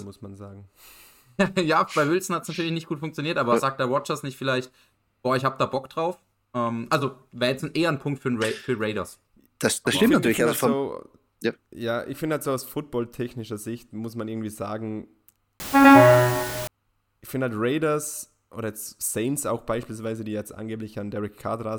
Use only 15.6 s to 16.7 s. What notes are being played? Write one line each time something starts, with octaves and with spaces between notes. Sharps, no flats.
C#4
C#4
B2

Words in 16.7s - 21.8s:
ich finde halt Raiders oder jetzt Saints auch beispielsweise, die jetzt angeblich an Derek Carr